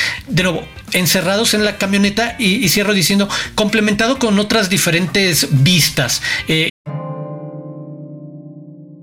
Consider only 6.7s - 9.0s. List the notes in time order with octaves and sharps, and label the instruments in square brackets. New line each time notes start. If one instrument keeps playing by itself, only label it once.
[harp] D3 D#3 F3 G#3 C4